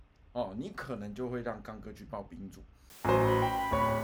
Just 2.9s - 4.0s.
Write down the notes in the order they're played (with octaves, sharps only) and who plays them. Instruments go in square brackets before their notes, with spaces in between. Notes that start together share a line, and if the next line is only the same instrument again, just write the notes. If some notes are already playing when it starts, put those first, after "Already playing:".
[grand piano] A1 F#3 C5 [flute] G#5
[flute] B5
[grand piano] G5
D1 C#5